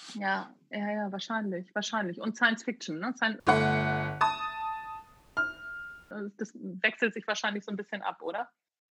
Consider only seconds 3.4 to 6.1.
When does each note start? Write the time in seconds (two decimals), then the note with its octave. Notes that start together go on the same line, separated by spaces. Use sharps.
3.47 G1 A3 F#5
4.21 A5 D#6
5.37 F6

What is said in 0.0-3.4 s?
Ja, ja, ja, wahrscheinlich, wahrscheinlich. Und Science Fiction, ne?